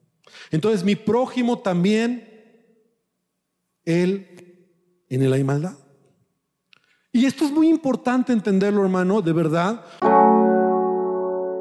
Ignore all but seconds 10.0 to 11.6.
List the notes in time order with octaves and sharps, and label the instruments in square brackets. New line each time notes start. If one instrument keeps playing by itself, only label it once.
[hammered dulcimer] F#3 A3 C#4 F#4